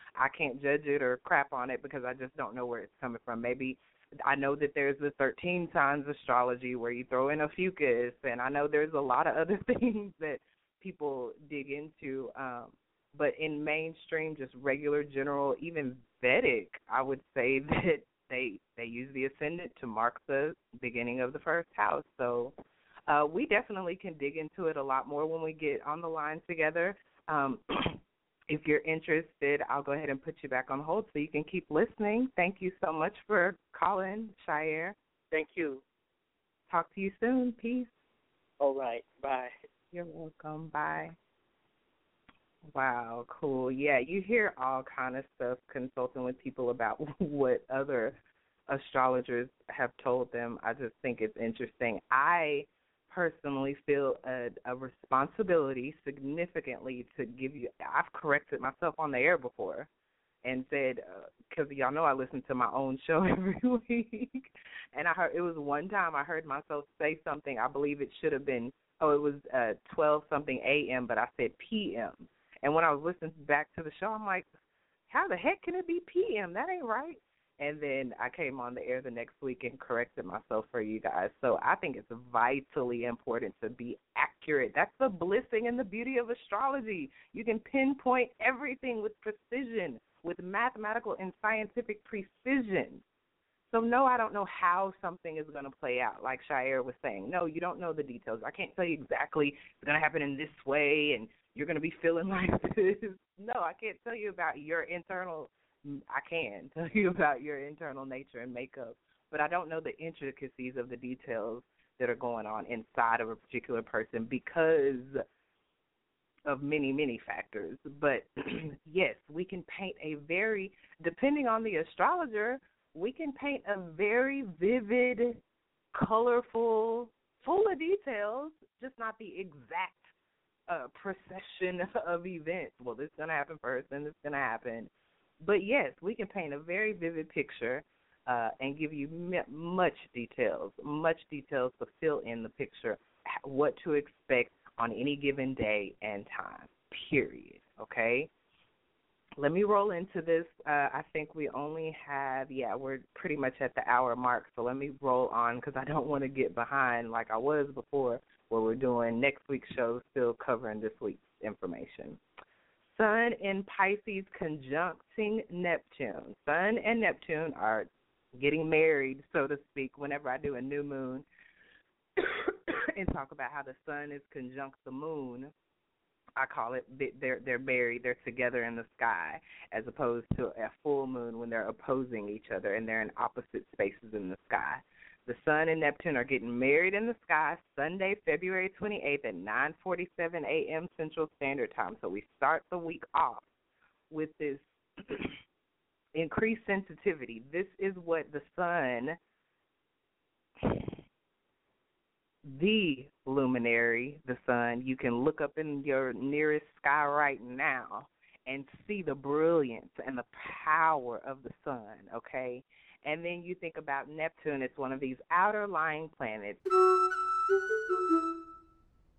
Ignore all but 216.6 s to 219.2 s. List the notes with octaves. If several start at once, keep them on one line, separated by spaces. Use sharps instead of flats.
G4
F#4 E6
F#6
E6
G4 F#6
A4
F#4 E6
E4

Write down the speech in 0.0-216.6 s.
I can't judge it or crap on it because I just don't know where it's coming from. Maybe I know that there's the 13 signs astrology where you throw in Ophiuchus, and I know there's a lot of other things that people dig into. Um, but in mainstream, just regular, general, even Vedic, I would say that they they use the ascendant to mark the beginning of the first house. So uh, we definitely can dig into it a lot more when we get on the line together. Um, if you're interested, I'll go ahead and put you back on hold so you can keep listening. Thank you so much for calling, Shire. Thank you. Talk to you soon. Peace. All right. Bye. You're welcome. Bye. Wow, cool. Yeah, you hear all kind of stuff consulting with people about what other astrologers have told them. I just think it's interesting. I personally feel a, a responsibility significantly to give you. I've corrected myself on the air before and said because uh, y'all know I listen to my own show every week, and I heard it was one time I heard myself say something. I believe it should have been oh it was uh twelve something a.m. but I said p.m. And when I was listening back to the show, I'm like, how the heck can it be p.m. That ain't right. And then I came on the air the next week and corrected myself for you guys. So I think it's vitally important to be accurate. That's the blessing and the beauty of astrology. You can pinpoint everything with precision, with mathematical and scientific precision. So no, I don't know how something is going to play out. Like Shire was saying, no, you don't know the details. I can't tell you exactly it's going to happen in this way, and you're going to be feeling like this. No, I can't tell you about your internal I can tell you about your internal nature and makeup, but I don't know the intricacies of the details that are going on inside of a particular person because of many, many factors. But yes, we can paint a very, depending on the astrologer, we can paint a very vivid, colorful, full of details, just not the exact uh, procession of events. Well, this is going to happen first, and this is going to happen but yes, we can paint a very vivid picture uh, and give you m- much details, much details to fill in the picture, what to expect on any given day and time. Period. Okay. Let me roll into this. Uh, I think we only have, yeah, we're pretty much at the hour mark. So let me roll on because I don't want to get behind like I was before, where we're doing next week's show, still covering this week's information. Sun in Pisces conjuncting Neptune. Sun and Neptune are getting married, so to speak, whenever I do a new moon and talk about how the sun is conjunct the moon I call it they're they're buried, they're together in the sky, as opposed to a full moon when they're opposing each other and they're in opposite spaces in the sky. The Sun and Neptune are getting married in the sky Sunday, February 28th at 9:47 a.m. Central Standard Time. So we start the week off with this increased sensitivity. This is what the Sun the luminary, the sun, you can look up in your nearest sky right now and see the brilliance and the power of the sun, okay? And then you think about Neptune, it's one of these outer lying planets.